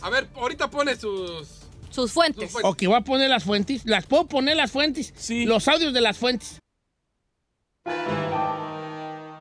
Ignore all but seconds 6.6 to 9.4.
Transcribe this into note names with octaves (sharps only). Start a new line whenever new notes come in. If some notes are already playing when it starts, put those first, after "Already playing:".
D#3 E3 F4 B4 G#5 A6
G#2 D#3 E3 G3
D#3 G5 A5 D6